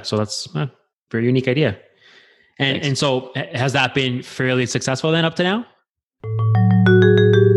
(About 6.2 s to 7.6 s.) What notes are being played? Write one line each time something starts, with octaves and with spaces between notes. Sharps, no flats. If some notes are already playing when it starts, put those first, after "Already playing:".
A2
A2
F#3
F#3
A2 F#4
A2 G#4
A2 G#4
A2 G4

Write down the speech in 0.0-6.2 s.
So that's a very unique idea. And Thanks. and so has that been fairly successful then up to now?